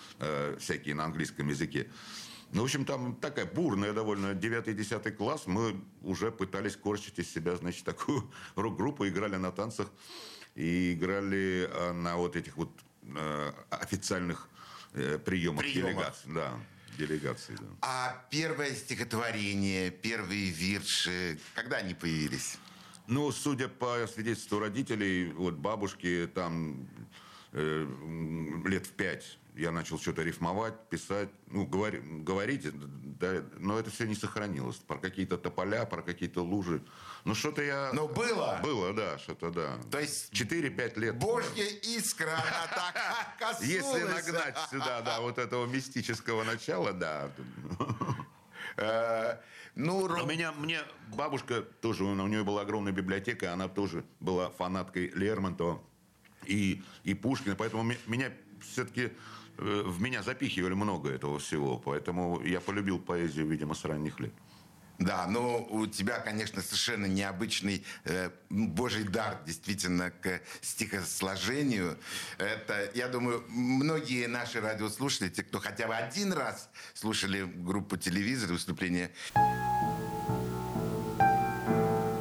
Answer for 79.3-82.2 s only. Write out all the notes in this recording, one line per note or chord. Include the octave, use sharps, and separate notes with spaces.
B1 G#5
A2 E3
B1
A2 E3
B1 G5
A2 E3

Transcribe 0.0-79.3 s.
э, всякие на английском языке. Ну, в общем, там такая бурная довольно 9-10 класс. Мы уже пытались корчить из себя, значит, такую рок-группу, играли на танцах и играли э, на вот этих вот э, официальных э, приемах, Приемах. делегаций. Да, делегаций, да. А первое стихотворение, первые вирши, когда они появились? Ну, судя по свидетельству родителей, вот бабушки там э, лет в пять я начал что-то рифмовать, писать, ну, говори- говорить, да, но это все не сохранилось. Про какие-то тополя, про какие-то лужи. Ну, что-то я... Но было? Было, да, что-то, да. То есть 4-5 лет. Божья искра, она так коснулась. Если нагнать сюда, да, вот этого мистического начала, да. Э, Ну, рок- меня, мне бабушка тоже, у нее была огромная библиотека, она тоже была фанаткой Лермонтова и, и Пушкина, поэтому ме- меня все-таки в меня запихивали много этого всего, поэтому я полюбил поэзию, видимо, с ранних лет. Да, но у тебя, конечно, совершенно необычный э, божий дар, действительно, к стихосложению. Это, я думаю, многие наши радиослушатели, те, кто хотя бы один раз слушали группу телевизора, выступление